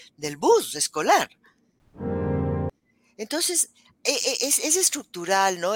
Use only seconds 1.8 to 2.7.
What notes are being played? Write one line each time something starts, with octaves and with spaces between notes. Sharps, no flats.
F2 G#2 D3 G3 A#3 C4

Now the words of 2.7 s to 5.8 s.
Entonces, e, e, es, estructural, ¿no?